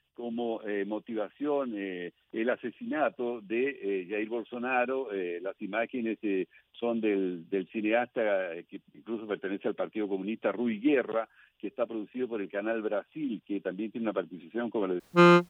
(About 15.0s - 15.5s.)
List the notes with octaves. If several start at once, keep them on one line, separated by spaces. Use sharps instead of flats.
F3